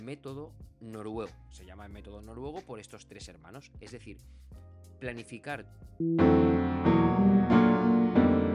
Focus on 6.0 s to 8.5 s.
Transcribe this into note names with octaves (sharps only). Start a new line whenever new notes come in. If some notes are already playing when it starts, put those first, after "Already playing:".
Already playing: E3
F2 D3 F#3 A3 C4
E2 B2 E3 F#3 A#3
G3
A#2 F#3 A3 A#3 D4 F4
A#3
F2 D3 G3 A#3 B3 D#4